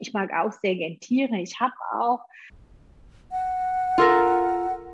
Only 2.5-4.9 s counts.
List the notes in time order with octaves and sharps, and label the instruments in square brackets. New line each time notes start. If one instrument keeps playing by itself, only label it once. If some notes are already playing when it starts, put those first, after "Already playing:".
[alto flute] F#5
[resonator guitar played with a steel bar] F4 A4 A#4